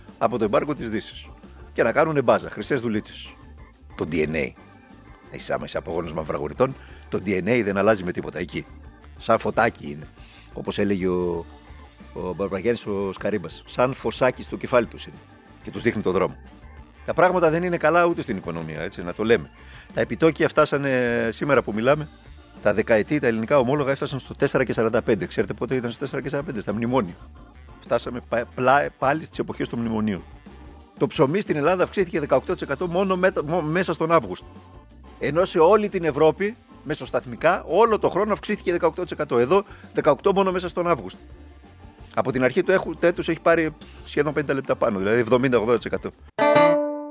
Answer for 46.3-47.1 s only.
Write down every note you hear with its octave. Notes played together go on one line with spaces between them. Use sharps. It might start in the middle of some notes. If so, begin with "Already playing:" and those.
A3 D4
E3 D4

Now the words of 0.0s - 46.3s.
από το εμπάρκο της Δύσης. Και να κάνουν μπάζα, χρυσές δουλίτσες. Το DNA. Εσύ, άμα είσαι απογόνο μαυραγωρητών, το DNA δεν αλλάζει με τίποτα εκεί. Σαν φωτάκι είναι. Όπως έλεγε ο, ο Μπαρμπαγέννη ο Σκαρίμπας. Σαν φωσάκι στο κεφάλι τους είναι. Και τους δείχνει το δρόμο. Τα πράγματα δεν είναι καλά ούτε στην οικονομία, έτσι, να το λέμε. Τα επιτόκια φτάσανε σήμερα που μιλάμε, τα δεκαετή, τα ελληνικά ομόλογα έφτασαν στο 4,45. Ξέρετε πότε ήταν στο 4,45, στα μνημόνια. Φτάσαμε πα- πλά- πάλι στις εποχές των μνημονίων. Το ψωμί στην Ελλάδα αυξήθηκε 18% μόνο με- μο- μέσα στον Αύγουστο. Ενώ σε όλη την Ευρώπη, μεσοσταθμικά, όλο το χρόνο αυξήθηκε 18%. Εδώ 18% μόνο μέσα στον Αύγουστο. Από την αρχή του έχου- του έτους έχει πάρει σχεδόν 50 λεπτά πάνω, δηλαδή 70-80%